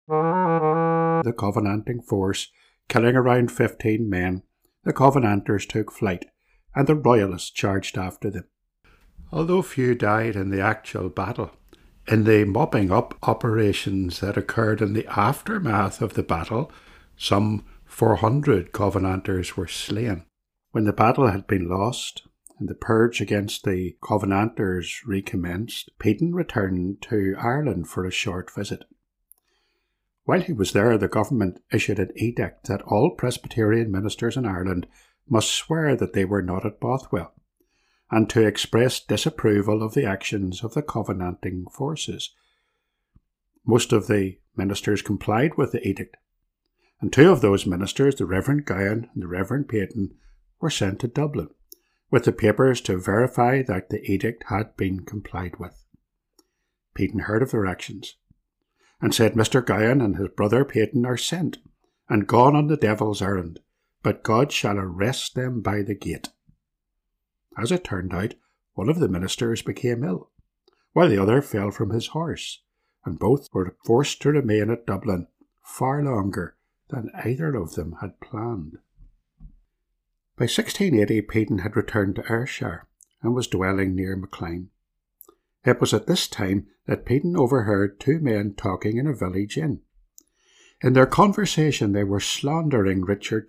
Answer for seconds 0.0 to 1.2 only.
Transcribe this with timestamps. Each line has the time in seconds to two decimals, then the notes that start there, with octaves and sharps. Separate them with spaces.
0.10 D#3
0.21 E3
0.32 F#3
0.46 E3
0.60 D#3
0.73 E3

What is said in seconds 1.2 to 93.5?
the Covenanting force, killing around fifteen men, the Covenanters took flight, and the Royalists charged after them. Although few died in the actual battle, in the mopping up operations that occurred in the aftermath of the battle, some 400 Covenanters were slain. When the battle had been lost, and the purge against the Covenanters recommenced, Peden returned to Ireland for a short visit. While he was there, the government issued an edict that all Presbyterian ministers in Ireland must swear that they were not at Bothwell, and to express disapproval of the actions of the Covenanting forces. Most of the ministers complied with the edict, and two of those ministers, the Reverend Gowan and the Reverend Peyton, were sent to Dublin with the papers to verify that the edict had been complied with. Peden heard of their actions and said Mr. Gowan and his brother Peyton are sent and gone on the devil's errand, but God shall arrest them by the gate. As it turned out, one of the ministers became ill, while the other fell from his horse, and both were forced to remain at Dublin far longer than either of them had planned. By 1680, Peden had returned to Ayrshire and was dwelling near Mauchline. It was at this time that Peden overheard two men talking in a village inn. In their conversation, they were slandering Richard